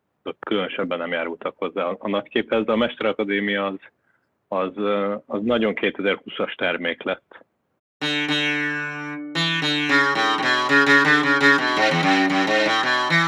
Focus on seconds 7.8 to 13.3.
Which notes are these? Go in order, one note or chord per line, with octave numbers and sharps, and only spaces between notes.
D3
D3
E3
D3
C#3
A2
A2
B2
C#3
C#3
D3
C#3
C#3
B2
G#2
E2
F#2
F#2
G#2
A2
B2
E3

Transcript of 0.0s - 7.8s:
különösebben nem járultak hozzá a nagyképhez, de a Mesterakadémia az, az, az nagyon 2020-as termék lett.